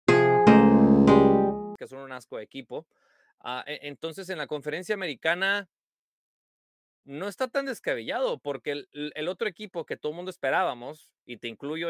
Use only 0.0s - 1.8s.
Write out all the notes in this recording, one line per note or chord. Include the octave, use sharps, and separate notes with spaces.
C3 F3 G#4
C#2 A3 A#3 C5 D#5
G3 G#3 G4